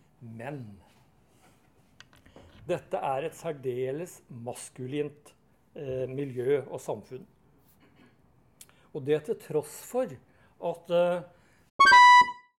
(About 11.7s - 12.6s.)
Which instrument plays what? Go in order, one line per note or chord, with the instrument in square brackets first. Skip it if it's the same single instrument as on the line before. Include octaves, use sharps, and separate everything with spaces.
[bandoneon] C#6
G6
B5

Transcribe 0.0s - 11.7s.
menn. Dette er et særdeles maskulint eh, miljø og samfunn. Og det til tross for at eh,